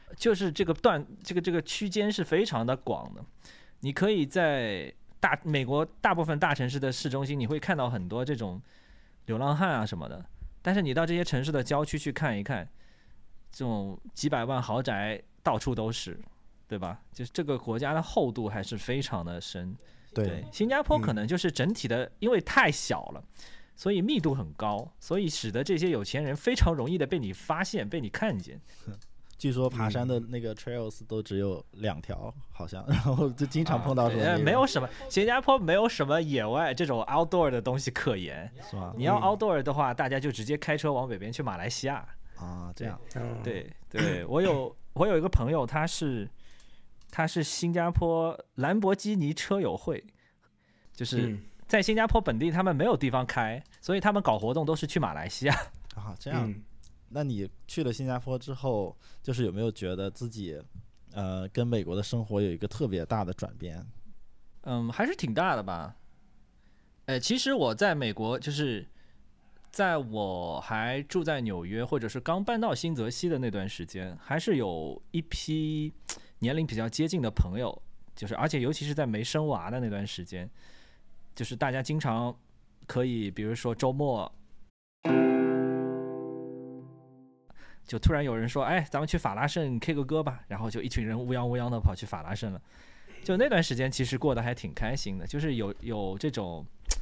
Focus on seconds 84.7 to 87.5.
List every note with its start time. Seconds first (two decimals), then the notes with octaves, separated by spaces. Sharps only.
85.05 C3 E3